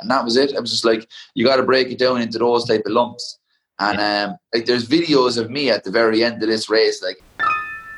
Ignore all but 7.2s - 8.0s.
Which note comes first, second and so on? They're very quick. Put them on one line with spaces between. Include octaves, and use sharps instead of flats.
A6 E6 D#6 D#7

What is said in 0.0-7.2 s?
And that was it. I was just like, you got to break it down into those type of lumps. And um, like there's videos of me at the very end of this race, like